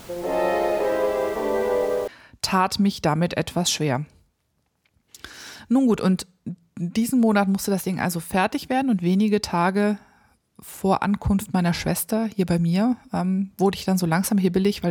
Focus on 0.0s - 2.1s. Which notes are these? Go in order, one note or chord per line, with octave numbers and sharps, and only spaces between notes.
F3
F#3 C#4 F4 A4 C5 D#5
G#3
G#3 E4 G4 C5
A3 D4 G4 B4
G#3